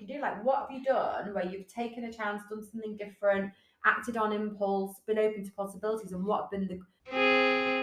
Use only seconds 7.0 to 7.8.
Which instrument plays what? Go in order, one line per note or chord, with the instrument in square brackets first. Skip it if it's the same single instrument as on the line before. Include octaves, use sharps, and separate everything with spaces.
[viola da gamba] C4 G#4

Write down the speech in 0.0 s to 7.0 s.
can do like what have you done where you've taken a chance done something different acted on impulse been open to possibilities and what have been the,